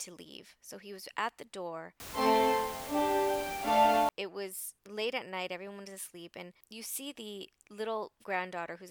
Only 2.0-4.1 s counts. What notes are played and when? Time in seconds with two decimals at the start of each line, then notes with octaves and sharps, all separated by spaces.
2.15 A3 C4 A4 C6
2.90 D4 G4
3.26 G5
3.63 A3 D4 A4 F5